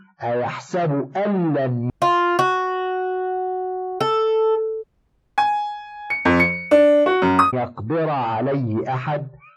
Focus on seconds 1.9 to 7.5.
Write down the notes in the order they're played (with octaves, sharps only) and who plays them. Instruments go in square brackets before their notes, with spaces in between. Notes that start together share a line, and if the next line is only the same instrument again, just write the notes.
[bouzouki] F4
F#4
A4
[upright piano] G#5
C#7
F2
C#7
D4
F#4
F#2
D#6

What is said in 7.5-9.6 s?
يقدر عليه أحد؟